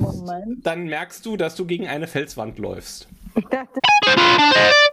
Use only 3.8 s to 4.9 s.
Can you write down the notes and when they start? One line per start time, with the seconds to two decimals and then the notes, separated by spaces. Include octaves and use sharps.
3.85 G#5 B5
4.03 G#4 C5
4.18 F4 B4
4.39 D4
4.52 C5 D#5
4.71 D5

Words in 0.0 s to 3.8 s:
Moment. dann merkst du, dass du gegen eine Felswand läufst. Ich dachte,